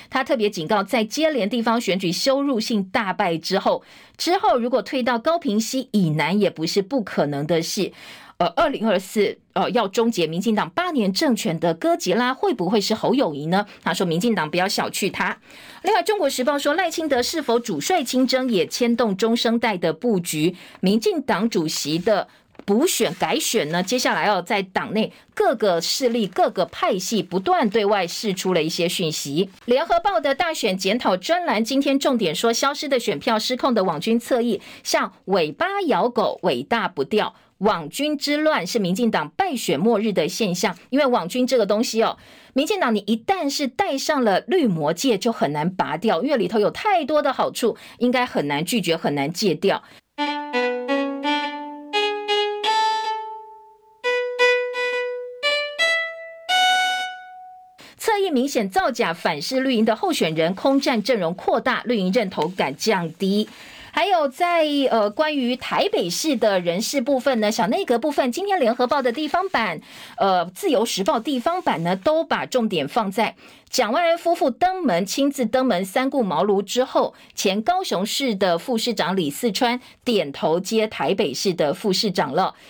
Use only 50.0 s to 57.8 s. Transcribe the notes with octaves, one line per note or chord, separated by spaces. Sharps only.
D4
B3
C#4
D4
G#4
G#4
A4
B4
B4
B4
D5
E5
F#5